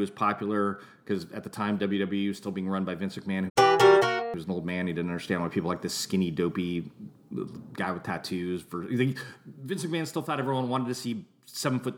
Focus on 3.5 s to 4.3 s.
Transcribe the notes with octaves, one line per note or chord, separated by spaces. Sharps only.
E3 G4 B4
G3 F#4 A#4
A#3 F#4 A#4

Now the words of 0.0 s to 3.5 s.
was popular. Because at the time, WWE was still being run by Vince McMahon, who